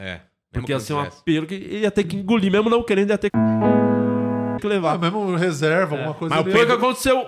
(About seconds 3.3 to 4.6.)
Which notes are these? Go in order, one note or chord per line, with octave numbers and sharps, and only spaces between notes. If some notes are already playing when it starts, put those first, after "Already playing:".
A2
G#3 B3